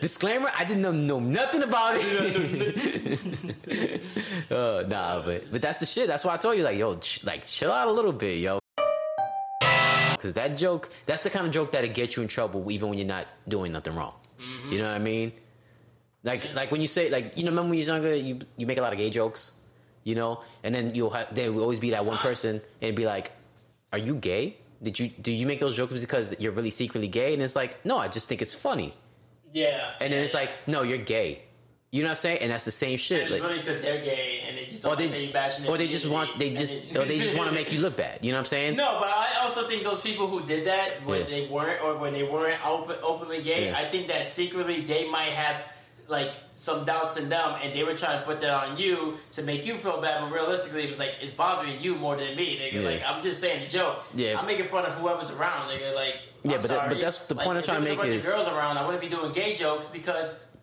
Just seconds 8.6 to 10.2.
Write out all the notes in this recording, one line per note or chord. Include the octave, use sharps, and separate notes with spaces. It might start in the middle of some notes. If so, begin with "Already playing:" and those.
D5 D#5
G5
D#2 C3 C5 E5 B5